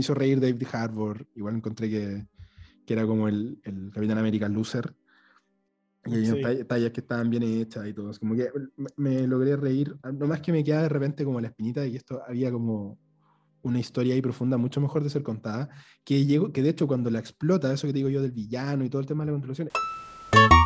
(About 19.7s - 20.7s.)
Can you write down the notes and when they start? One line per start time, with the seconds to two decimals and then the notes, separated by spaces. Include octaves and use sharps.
19.75 E6
20.33 A2 A4 C#5
20.51 E2 A#5 C#6 D6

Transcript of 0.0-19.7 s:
hizo reír David Harbour, igual encontré que, que era como el, el Capitán América loser, y hay tallas que estaban bien hechas y todo. Como que me, logré reír. más que me queda de repente como la espinita de que esto había como una historia ahí profunda, mucho mejor de ser contada. Que, llegó, que de hecho, cuando la explota, eso que te digo yo del villano y todo el tema de la controlación,